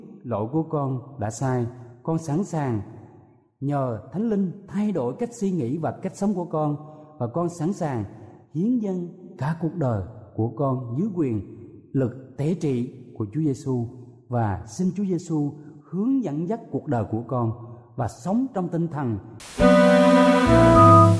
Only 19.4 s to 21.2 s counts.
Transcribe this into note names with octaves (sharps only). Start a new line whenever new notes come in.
E3 F#3 B3 C4 D5
A#1 E4
G#2 F3 D#6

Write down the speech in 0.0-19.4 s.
lỗi của con đã sai. Con sẵn sàng nhờ thánh linh thay đổi cách suy nghĩ và cách sống của con. Và con sẵn sàng hiến dâng cả cuộc đời của con dưới quyền lực tế trị của Chúa Giêsu và xin Chúa Giêsu hướng dẫn dắt cuộc đời của con và sống trong tinh thần